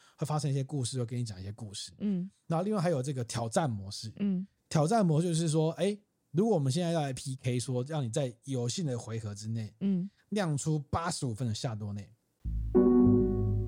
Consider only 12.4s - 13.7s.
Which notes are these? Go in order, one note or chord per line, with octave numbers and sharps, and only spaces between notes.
A1
G3 B3 F#4
G#1 G#2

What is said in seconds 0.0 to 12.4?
会发生一些故事，会跟你讲一些故事。嗯。然后另外还有这个挑战模式，嗯。挑战模式就是说，哎，如果我们现在要来 PK，说让你在有限的回合之内嗯，亮出八十五分的夏多内。